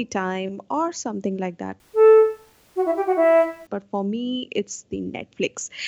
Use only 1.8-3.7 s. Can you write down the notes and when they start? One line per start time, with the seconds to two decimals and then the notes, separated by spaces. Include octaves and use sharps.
1.95 A4
2.76 F#4
2.86 E4
2.97 G4
3.07 F#4
3.16 E4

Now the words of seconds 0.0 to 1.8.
time or something like that.